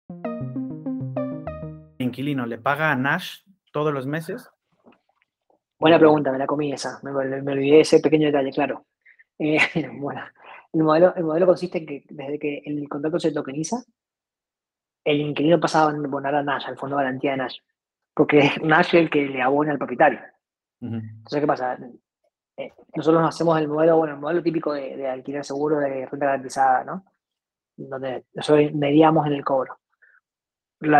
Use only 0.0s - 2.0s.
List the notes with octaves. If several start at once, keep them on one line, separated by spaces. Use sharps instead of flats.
F3
A#3 D#5
C3
C4
D#3
C4
C3
C4 D5
D#3
D#2 D#5
D#3